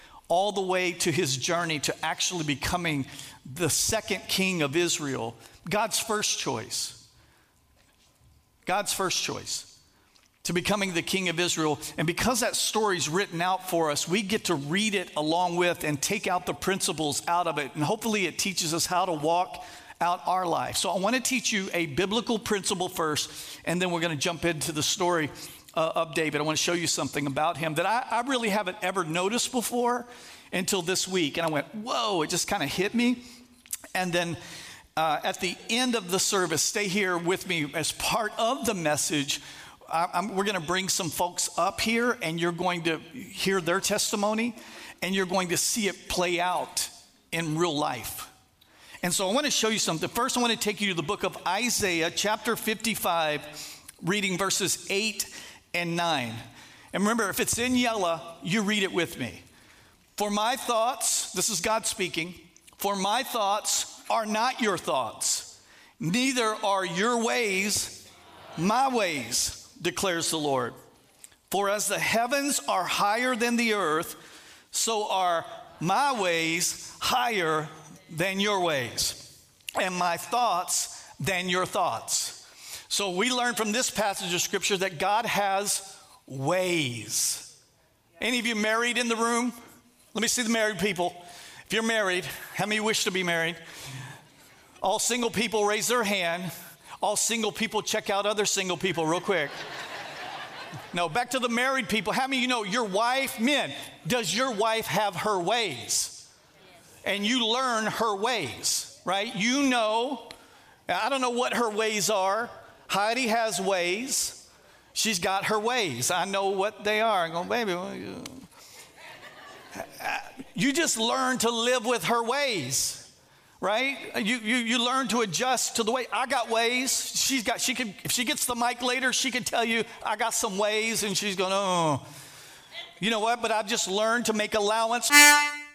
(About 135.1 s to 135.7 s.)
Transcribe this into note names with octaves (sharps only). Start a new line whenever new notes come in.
D4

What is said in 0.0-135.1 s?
all the way to his journey to actually becoming the second king of Israel. God's first choice. God's first choice to becoming the king of Israel. And because that story is written out for us, we get to read it along with and take out the principles out of it. And hopefully, it teaches us how to walk out our life. So, I want to teach you a biblical principle first, and then we're going to jump into the story uh, of David. I want to show you something about him that I, I really haven't ever noticed before until this week. And I went, whoa, it just kind of hit me. And then uh, at the end of the service, stay here with me as part of the message I'm, we're going to bring some folks up here and you're going to hear their testimony and you're going to see it play out in real life. And so I want to show you something. First, I want to take you to the book of Isaiah, chapter 55, reading verses 8 and 9. And remember, if it's in yellow, you read it with me. For my thoughts, this is God speaking, for my thoughts are not your thoughts, neither are your ways my ways declares the Lord. For as the heavens are higher than the earth, so are my ways higher than your ways, and my thoughts than your thoughts. So we learn from this passage of scripture that God has ways. Any of you married in the room? Let me see the married people. If you're married, how many wish to be married? All single people raise their hand. All single people check out other single people real quick. No, back to the married people. How many you know your wife, men, does your wife have her ways? And you learn her ways, right? You know, I don't know what her ways are. Heidi has ways. She's got her ways. I know what they are. I go, baby, you just learn to live with her ways right? You, you, you learn to adjust to the way I got ways. She's got, she can, if she gets the mic later, she can tell you, I got some ways, and she's going, oh. You know what? But I've just learned to make allowance